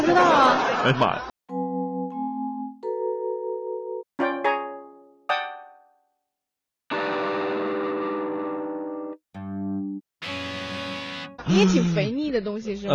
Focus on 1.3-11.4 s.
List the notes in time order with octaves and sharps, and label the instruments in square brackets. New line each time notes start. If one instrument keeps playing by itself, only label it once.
[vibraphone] F#3 C4 B4 G#5
A3 C4 G#5
F#4 A4 B4 A#5
[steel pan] C#4 F4 D5 G5
G#4 C#5 G#5 A#5
D5 F#5 G5 A5 D6 D#6
[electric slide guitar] D4 D#4 G4 B4 D5
[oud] G2
[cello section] F#2 A#2 G3 [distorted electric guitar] E3 B3 [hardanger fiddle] C#4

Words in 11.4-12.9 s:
你也挺肥腻的东西是吗？